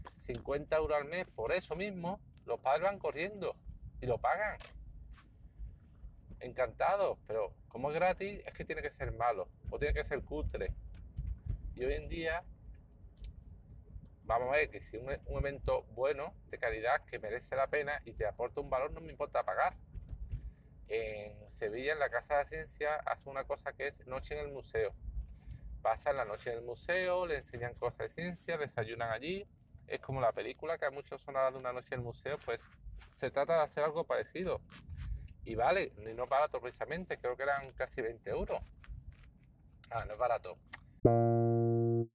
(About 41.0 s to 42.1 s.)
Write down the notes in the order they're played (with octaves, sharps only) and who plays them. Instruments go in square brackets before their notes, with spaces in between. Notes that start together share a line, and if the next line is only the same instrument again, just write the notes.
[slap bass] A#2